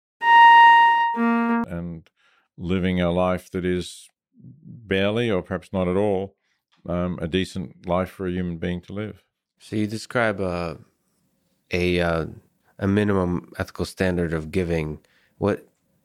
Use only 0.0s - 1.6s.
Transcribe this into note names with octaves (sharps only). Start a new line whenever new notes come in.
A#5
A#3